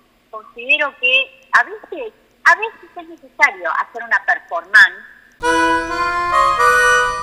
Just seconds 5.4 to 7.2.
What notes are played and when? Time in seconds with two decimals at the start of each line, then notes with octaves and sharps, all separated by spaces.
5.43 E4 B4
5.89 F4
6.32 C#5 D#5 C6
6.59 B4 D#5 D6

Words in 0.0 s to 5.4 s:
considero que a veces, a veces es necesario hacer una performance